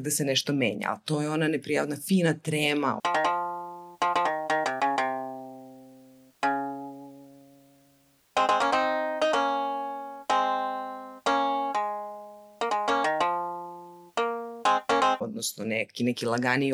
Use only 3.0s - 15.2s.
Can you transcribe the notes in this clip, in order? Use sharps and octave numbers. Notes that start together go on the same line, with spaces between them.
F3
D#3
F3
F3
F3
D#3
D#3
C3
C#3
C3
C#3
G#3 C4
G#3 C4
A#3 C#4
C4 D#4
D#4
A#3 C#4
G#3 C4
A#3 C#4
G#3
A#3
G#3
A#3 C#4
D#3
F3
A#3
G#3 C4
A#3 C#4
G#3 C4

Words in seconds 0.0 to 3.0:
da se nešto menja, ali to je ona neprijatna fina trema,